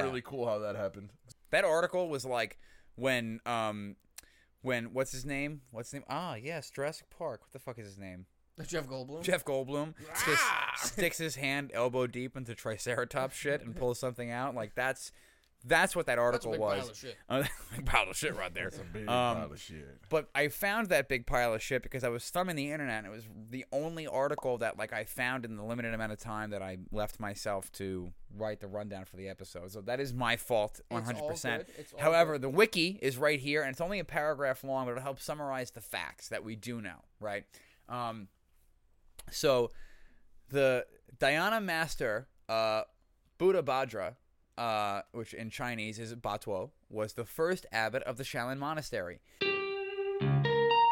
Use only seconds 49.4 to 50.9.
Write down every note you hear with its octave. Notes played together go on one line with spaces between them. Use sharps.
G4
C#2
A#4
A#5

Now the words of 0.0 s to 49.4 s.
really cool how that happened. That article was like when um when what's his name? What's his name? Ah, yes, Jurassic Park. What the fuck is his name? Jeff Goldblum. Jeff Goldblum just sticks his hand elbow deep into Triceratops shit and pulls something out. Like that's that's what that article big was. pile of shit. Uh, big pile of shit right there. It's a big Um, pile of shit. But I found that big pile of shit because I was thumbing the internet and it was the only article that like I found in the limited amount of time that I left myself to write the rundown for the episode. So that is my fault 100%. good. It's all However, the wiki is right here and it's only a paragraph long, but it'll help summarize the facts that we do know, right? Um so the Dhyana master uh Buddha Bhadra uh, which in Chinese is Batuo, was the first abbot of the Shaolin Monastery.